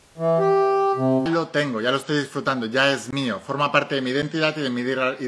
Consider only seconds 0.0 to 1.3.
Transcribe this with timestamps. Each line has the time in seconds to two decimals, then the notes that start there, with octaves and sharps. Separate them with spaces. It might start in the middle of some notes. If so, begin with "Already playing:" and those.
0.18 E3
0.39 G4
0.96 C3